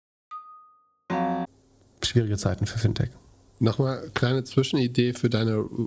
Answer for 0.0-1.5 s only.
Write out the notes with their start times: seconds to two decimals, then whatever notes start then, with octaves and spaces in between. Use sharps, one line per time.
0.31 D#6
1.10 F2 F#3 C4 F5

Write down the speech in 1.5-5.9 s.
schwierige Zeiten für Fintech. Nochmal kleine Zwischenidee für deine